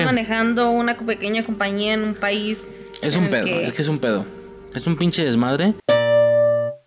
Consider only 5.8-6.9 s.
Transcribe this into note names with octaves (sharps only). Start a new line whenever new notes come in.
A#2 D5